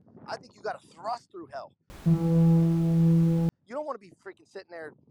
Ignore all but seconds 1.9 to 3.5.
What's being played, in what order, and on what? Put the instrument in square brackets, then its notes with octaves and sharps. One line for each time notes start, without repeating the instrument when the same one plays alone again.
[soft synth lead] E3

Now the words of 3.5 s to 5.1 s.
You don't want to be freaking sitting there,